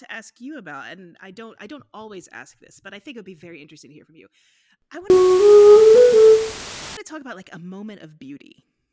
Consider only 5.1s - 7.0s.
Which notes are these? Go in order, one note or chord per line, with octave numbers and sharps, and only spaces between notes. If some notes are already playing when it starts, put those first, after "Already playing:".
Already playing: F#4
G#4
A4
B4
A4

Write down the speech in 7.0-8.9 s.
to talk about like a moment of beauty